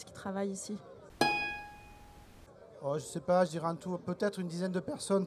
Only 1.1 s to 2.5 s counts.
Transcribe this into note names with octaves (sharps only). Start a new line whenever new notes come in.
G#5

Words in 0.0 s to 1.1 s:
qui travaillent ici?